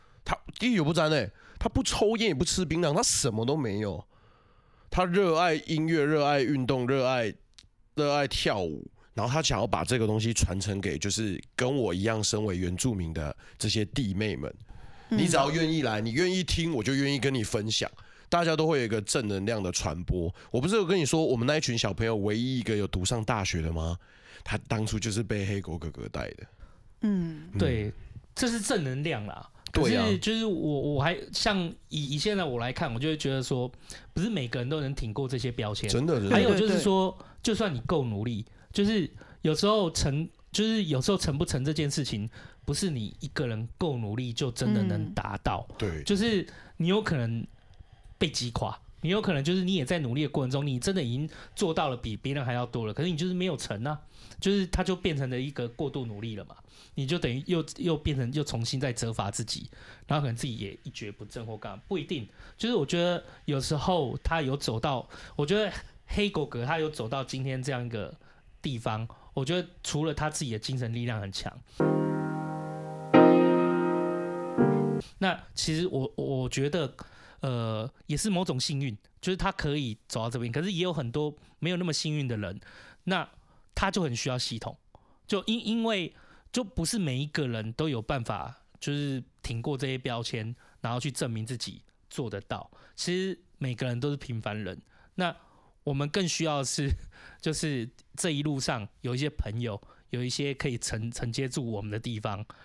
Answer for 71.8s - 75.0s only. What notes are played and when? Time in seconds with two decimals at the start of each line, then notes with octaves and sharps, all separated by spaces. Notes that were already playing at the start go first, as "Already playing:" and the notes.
Already playing: D#3 G3 C4 F4 A#4
73.13 F3 C4 D#4 A#4
74.58 D3 G3 A#3